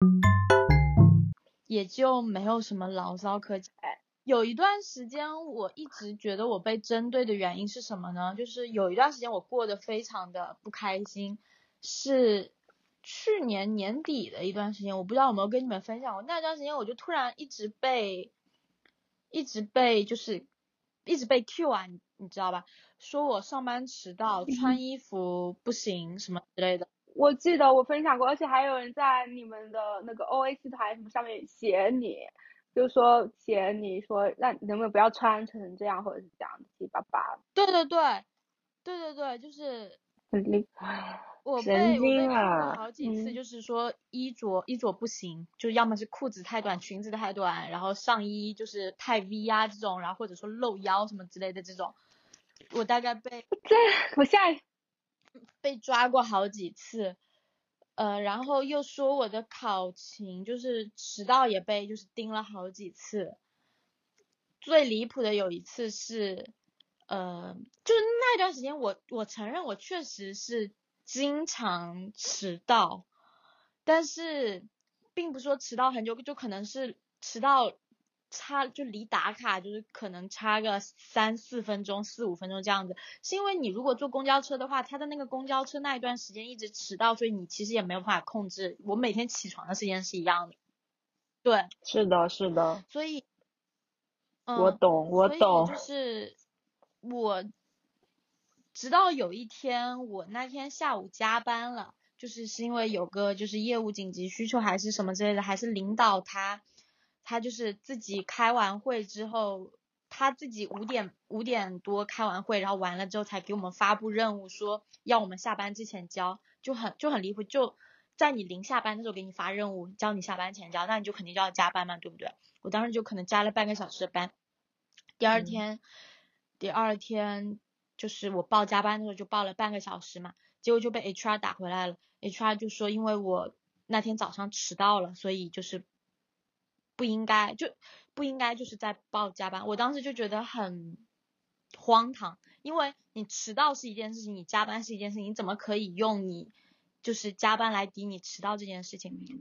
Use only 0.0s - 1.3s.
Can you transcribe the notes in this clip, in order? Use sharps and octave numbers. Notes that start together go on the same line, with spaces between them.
F#3
G2 C6 A6
G4 C5 E5 A5 B5 F#6
C2 D3 G#5 C7
G#2 C#3 E3